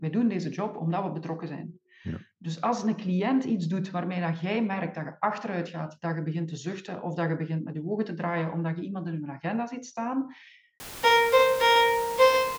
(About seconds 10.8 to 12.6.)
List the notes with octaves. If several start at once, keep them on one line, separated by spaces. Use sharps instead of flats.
A#4
C5
A#4
C5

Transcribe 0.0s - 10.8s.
Wij doen deze job omdat we betrokken zijn. Ja. Dus als een cliënt iets doet waarmee dat jij merkt dat je achteruit gaat, dat je begint te zuchten of dat je begint met je ogen te draaien omdat je iemand in je agenda ziet staan,